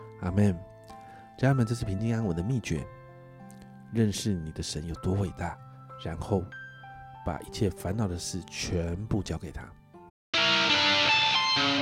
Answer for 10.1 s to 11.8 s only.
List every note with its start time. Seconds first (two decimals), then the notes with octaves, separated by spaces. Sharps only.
10.35 E4 A#4
10.70 D4 B4
11.05 C2 A5
11.35 C6
11.57 C#3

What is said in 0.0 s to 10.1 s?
阿门。家人们，这是平静安稳的秘诀，认识你的神有多伟大，然后把一切烦恼的事全部交给他。